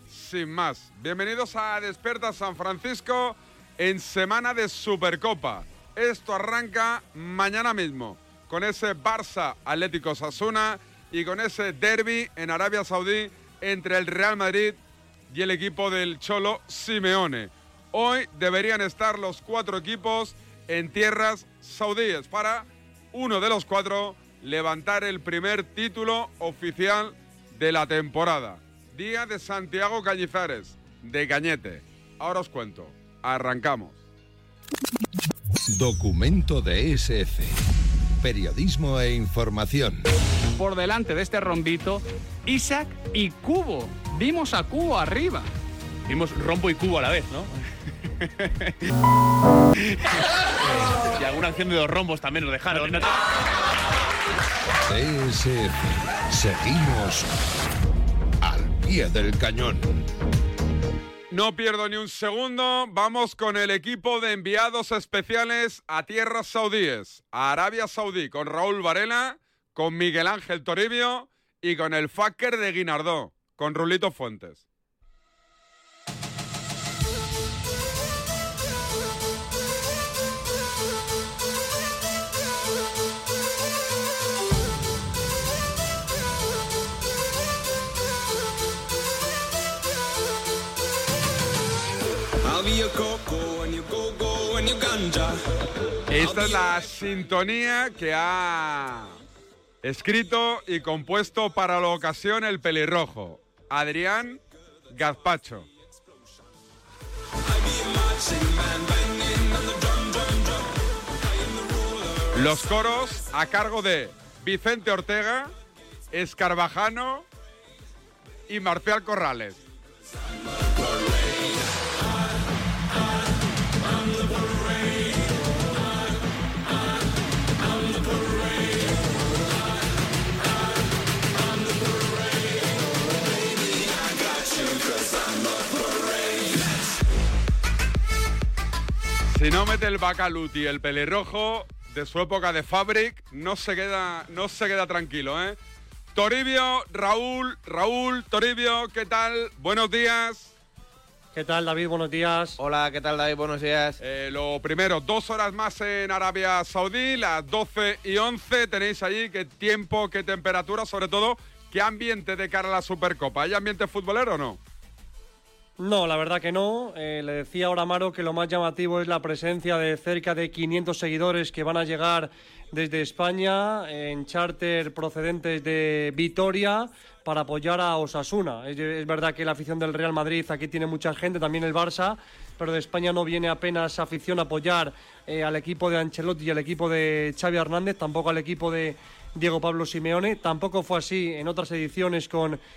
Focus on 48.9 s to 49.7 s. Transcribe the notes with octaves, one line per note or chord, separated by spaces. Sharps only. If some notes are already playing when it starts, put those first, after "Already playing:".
Already playing: B1 B2 A3
B5
E1 D2 D3 B3 D4 E5